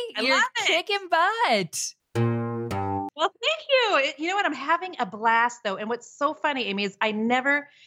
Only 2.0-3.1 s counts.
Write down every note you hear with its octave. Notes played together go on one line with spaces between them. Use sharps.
A#2
G2